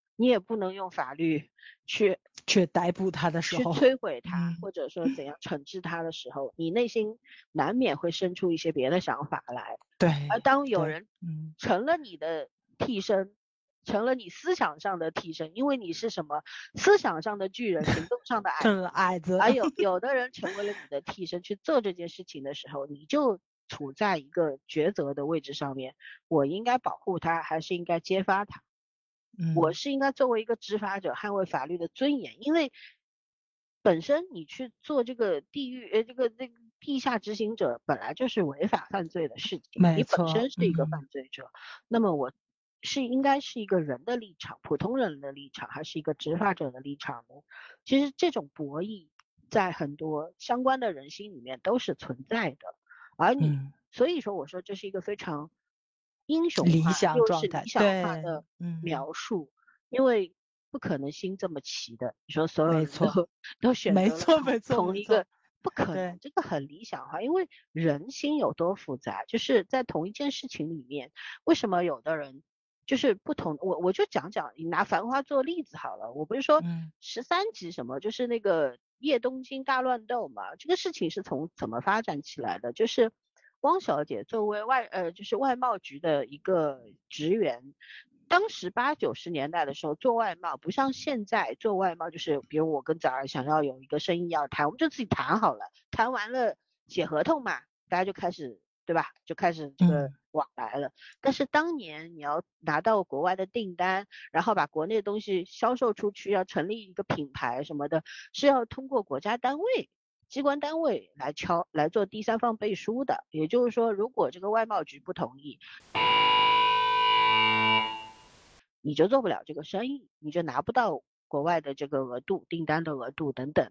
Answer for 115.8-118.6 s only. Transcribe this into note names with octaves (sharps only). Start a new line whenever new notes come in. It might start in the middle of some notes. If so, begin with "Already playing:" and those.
A4 B4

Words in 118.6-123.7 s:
你就做不了这个生意，你就拿不到国外的这个额度、订单的额度等等。